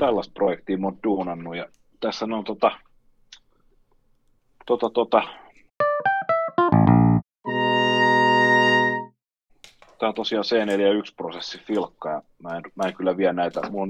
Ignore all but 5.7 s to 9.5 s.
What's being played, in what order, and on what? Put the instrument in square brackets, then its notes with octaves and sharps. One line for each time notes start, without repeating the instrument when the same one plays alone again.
[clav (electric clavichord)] D5
G5
E5
F4
A1
A#1
[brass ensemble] B2 G#3 A#5